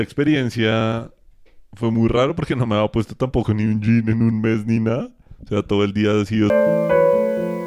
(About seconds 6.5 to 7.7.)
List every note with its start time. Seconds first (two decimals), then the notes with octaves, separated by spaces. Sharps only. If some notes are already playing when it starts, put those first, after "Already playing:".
Already playing: A3 C5 D5
6.66 E3
6.89 F#3 B4 C#5
7.13 A3
7.37 F3